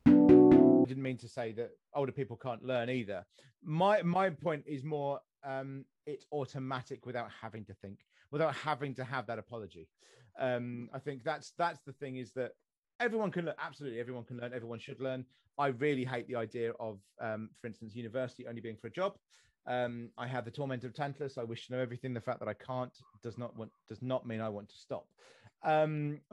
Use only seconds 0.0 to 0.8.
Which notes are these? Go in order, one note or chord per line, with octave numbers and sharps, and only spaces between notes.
F#3 B3 D4
B2 D4 F#4
A3 C4 E4